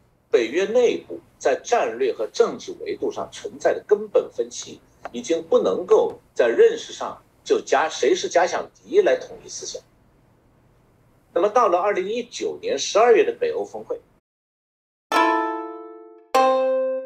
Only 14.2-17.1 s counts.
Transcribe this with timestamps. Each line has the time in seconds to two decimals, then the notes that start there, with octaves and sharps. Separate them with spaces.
15.12 E4 F4 A4
16.35 C4 C5